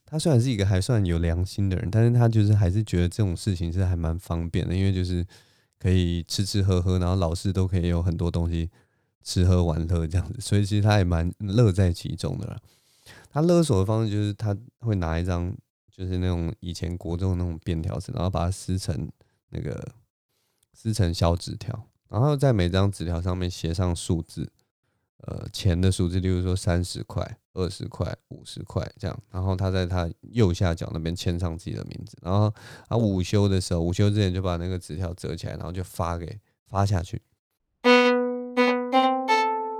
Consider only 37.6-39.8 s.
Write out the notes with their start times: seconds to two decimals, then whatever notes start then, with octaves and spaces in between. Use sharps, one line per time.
37.85 B3
38.57 B3
38.93 C4
39.28 A4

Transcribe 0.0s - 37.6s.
他虽然是一个还算有良心的人，但是他就是还是觉得这种事情是还蛮方便的，因为就是可以吃吃喝喝，然后老师都可以有很多东西吃喝玩乐这样子，所以其实他也蛮乐在其中的啦。他勒索的方式就是他会拿一张，就是那种以前国中那种便条纸，然后把它撕成那个撕成小纸条，然后在每张纸条上面写上数字，呃，钱的数字，例如说三十块、二十块、五十块这样，然后他在他右下角那边签上自己的名字，然后他午休的时候，午休之前就把那个纸条折起来，然后就发给发下去，